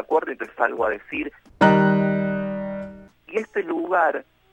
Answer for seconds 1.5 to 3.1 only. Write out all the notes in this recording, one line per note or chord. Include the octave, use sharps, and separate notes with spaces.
D#3 G3 D#5 A#5 F#6